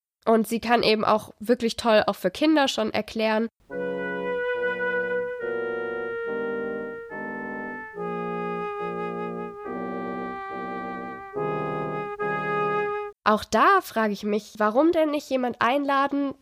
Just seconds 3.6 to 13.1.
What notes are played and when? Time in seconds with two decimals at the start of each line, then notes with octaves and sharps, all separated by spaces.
3.70 C#2 C#3 F#3 B4
4.55 A#2 F#3 B3
5.39 A#2 F#3 B3 A#4
6.24 G2 D#3 G#3 B3
7.09 G2 D#3 G#3 B3 A4
7.94 A#2 F3 A#3 G#4
8.79 A#2 F3 A#3
9.63 C2 A#2 F#3 B3 G4
10.48 C2 A#2 F#3 B3
11.33 C#2 C3 D#3 G3 G#4
12.18 C#2 C3 D#3 G3 G#4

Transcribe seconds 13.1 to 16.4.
Auch da frage ich mich, warum denn nicht jemand einladen?